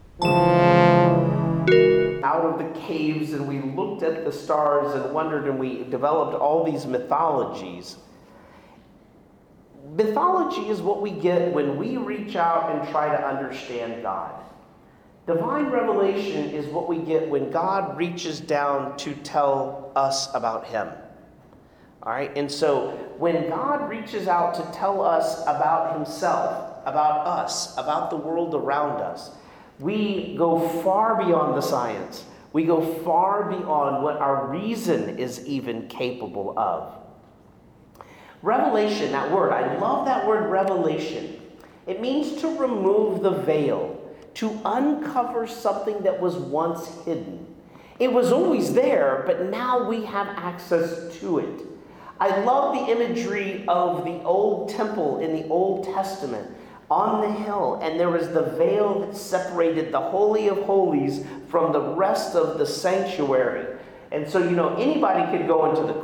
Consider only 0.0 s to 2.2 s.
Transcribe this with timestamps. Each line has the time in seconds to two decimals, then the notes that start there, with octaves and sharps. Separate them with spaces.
0.22 C#3 E3 F3 G#3 A5 E7
1.67 F#4 A#4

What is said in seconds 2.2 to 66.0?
out of the caves and we looked at the stars and wondered and we developed all these mythologies, Mythology is what we get when we reach out and try to understand God. Divine revelation is what we get when God reaches down to tell us about Him. All right, and so when God reaches out to tell us about Himself, about us, about the world around us, we go far beyond the science. We go far beyond what our reason is even capable of. Revelation, that word, I love that word revelation. It means to remove the veil, to uncover something that was once hidden. It was always there, but now we have access to it. I love the imagery of the old temple in the Old Testament on the hill, and there was the veil that separated the Holy of Holies from the rest of the sanctuary. And so, you know, anybody could go into the